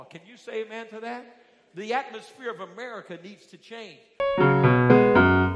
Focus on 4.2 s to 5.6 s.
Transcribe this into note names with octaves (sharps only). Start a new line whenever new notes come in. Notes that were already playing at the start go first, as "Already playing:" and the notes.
Already playing: C#5
C#3 F#3
B2
G#3 B3
F#2